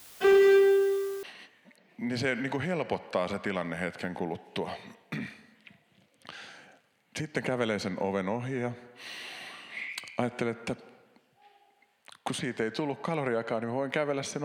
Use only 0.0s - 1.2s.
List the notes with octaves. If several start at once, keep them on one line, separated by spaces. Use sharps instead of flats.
G4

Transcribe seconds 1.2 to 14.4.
niin se niin kuin helpottaa se tilanne hetken kuluttua. Sitten kävelee sen oven ohi ja ajattelee, että kun siitä ei tullut kaloriakaan, niin voin kävellä sen